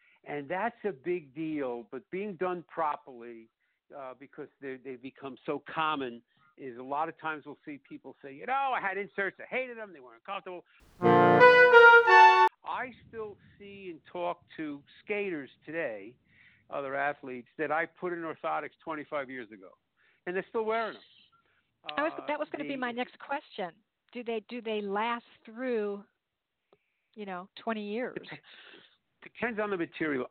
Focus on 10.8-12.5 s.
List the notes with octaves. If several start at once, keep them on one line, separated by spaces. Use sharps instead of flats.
A#2 D3 F3
B4
A#4
F#4 A5